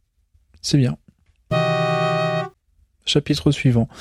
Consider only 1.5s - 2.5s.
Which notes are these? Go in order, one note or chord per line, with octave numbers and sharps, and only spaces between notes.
C3 D#3 E3 F#4 G4 D#5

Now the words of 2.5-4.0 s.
Chapitre suivant.